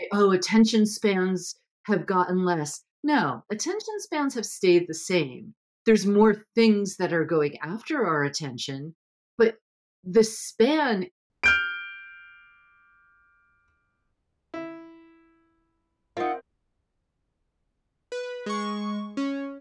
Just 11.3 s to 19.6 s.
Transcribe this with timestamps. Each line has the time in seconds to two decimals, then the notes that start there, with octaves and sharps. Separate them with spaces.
11.43 F6 G6 D7
14.54 E4
16.17 C4 D#4 F4 A#4 E5 F#5
18.12 B4
18.46 G#3 C#6
19.17 C#4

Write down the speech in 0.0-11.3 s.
Oh, attention spans have gotten less. No, attention spans have stayed the same there's more things that are going after our attention, but the span